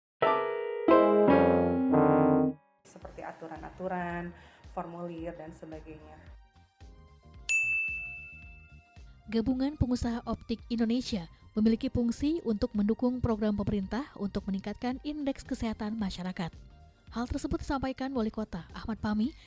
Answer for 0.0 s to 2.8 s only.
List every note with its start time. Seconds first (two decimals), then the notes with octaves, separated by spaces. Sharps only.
0.22 G#4 A#4 B4 E5 A5 D6
0.88 G#3 E4 C5
1.28 F2 G3 C4 C#4 A#4
1.89 F2 D3 D#3